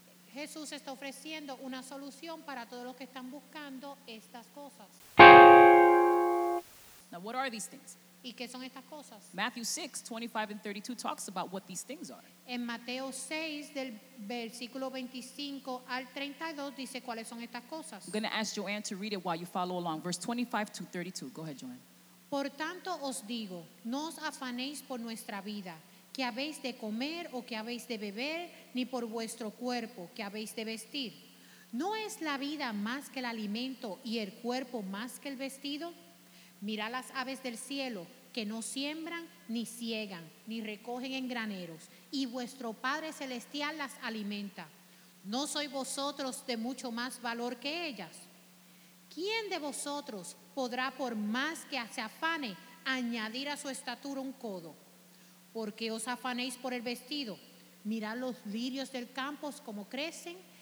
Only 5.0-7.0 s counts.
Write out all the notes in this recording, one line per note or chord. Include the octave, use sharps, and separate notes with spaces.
F4 G#4 C5 C#5 G5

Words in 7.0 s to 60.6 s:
Now, what are these things? ¿Y qué son estas cosas? Matthew 6, 25 and 32 talks about what these things are. En Mateo 6, del versículo 25 al 32, dice cuáles son estas cosas. I'm going to ask Joanne to read it while you follow along. Verse 25 to 32. Go ahead, Joanne. Por tanto os digo, no os afanéis por nuestra vida, que habéis de comer o que habéis de beber, ni por vuestro cuerpo, que habéis de vestir. ¿No es la vida más que el alimento y el cuerpo más que el vestido? Mirad las aves del cielo, que no siembran, ni ciegan, ni recogen en graneros, y vuestro Padre Celestial las alimenta. ¿No sois vosotros de mucho más valor que ellas? ¿Quién de vosotros podrá, por más que se afane, añadir a su estatura un codo? Porque os afanéis por el vestido. Mirad los lirios del campo como crecen.